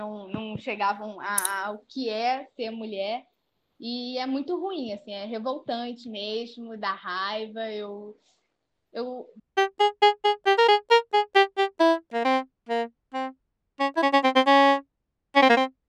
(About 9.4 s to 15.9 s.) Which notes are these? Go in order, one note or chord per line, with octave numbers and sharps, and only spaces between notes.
G4
G#4
G#4
G#4
G4
A#4
G#4
A#4
G#4
G4
G4
E4
A#3
C4
A#3
C4
C#4
E4
C#4
C#4
C4
C4
C#4
C#4
C4
A#3
C4